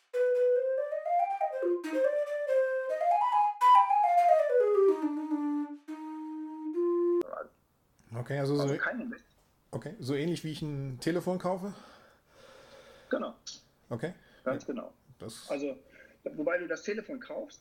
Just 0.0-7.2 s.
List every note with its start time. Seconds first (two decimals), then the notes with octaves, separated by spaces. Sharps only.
0.14 B4
0.35 B4
0.56 C5
0.78 D5
0.92 D#5
1.06 F5
1.19 G5
1.30 G5
1.41 D#5
1.52 C5
1.63 F4
1.84 D#4
1.94 C5
2.04 D5
2.27 D5
2.48 C5
2.90 D#5
3.01 F5
3.11 G#5
3.21 B5
3.32 G#5
3.61 B5
3.75 G5
3.90 G#5
4.04 F5
4.17 F5
4.29 D#5
4.39 D5
4.50 B4
4.60 G#4
4.75 G4
4.88 D#4
5.02 D4
5.17 D#4
5.31 D4
5.88 D#4
6.74 F4